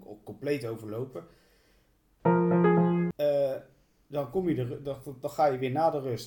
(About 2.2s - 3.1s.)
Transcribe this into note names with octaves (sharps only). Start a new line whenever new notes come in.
F3 A#4
F3
G#4
F3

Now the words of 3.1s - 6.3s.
Dan, kom je de, dan, dan ga je weer na de rust.